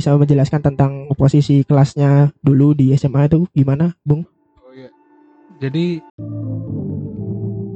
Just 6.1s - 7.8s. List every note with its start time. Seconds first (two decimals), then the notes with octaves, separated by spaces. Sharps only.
6.18 A2 E3 D4
6.43 C4
6.67 G2 D3 A3
6.79 G3
6.90 A3
7.05 A3
7.16 A2 E3 G3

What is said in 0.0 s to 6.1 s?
bisa menjelaskan tentang posisi kelasnya dulu di SMA itu gimana Bung Oh iya. Jadi